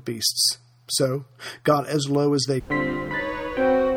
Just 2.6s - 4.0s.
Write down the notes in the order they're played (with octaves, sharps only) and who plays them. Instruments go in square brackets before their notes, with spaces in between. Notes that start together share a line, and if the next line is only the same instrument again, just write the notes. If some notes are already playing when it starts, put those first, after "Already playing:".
[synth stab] D3 C6 B6 [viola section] G3 C4 F4
[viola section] D#4 B4 C#5 [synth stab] B5 F#6 A6
[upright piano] C4 [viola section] F#4 [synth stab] G5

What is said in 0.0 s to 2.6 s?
beasts, so got as low as they